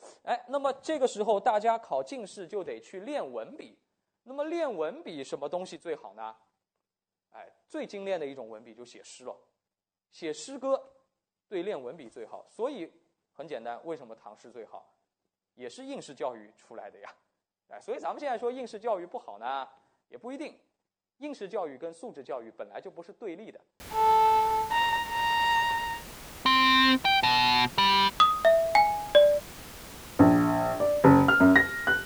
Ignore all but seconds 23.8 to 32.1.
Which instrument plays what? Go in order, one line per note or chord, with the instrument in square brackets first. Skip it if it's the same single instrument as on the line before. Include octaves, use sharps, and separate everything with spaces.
[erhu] A4
A#5
A#5
[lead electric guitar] C4
G5
B2
G3
[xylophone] D#6
E5
G#5
D5
[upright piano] A#1
D5
F#1
F6
F#2
A#6
F#6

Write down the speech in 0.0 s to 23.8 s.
哎，那么这个时候大家考进士就得去练文笔。那么练文笔什么东西最好呢？哎，最精炼的一种文笔就写诗了，写诗歌对练文笔最好。所以很简单，为什么唐诗最好？也是应试教育出来的呀。哎，所以咱们现在说应试教育不好呢，也不一定。应试教育跟素质教育本来就不是对立的，